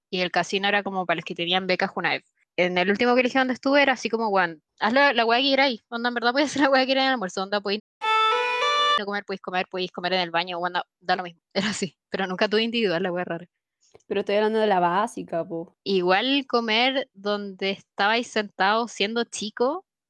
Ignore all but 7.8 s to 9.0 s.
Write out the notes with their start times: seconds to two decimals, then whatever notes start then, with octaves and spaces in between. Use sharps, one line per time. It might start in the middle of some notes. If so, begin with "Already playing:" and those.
8.04 A4
8.32 B4
8.61 D5